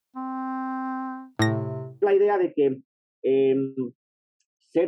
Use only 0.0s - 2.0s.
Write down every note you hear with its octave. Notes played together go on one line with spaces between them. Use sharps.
C4
A2 C3 A#6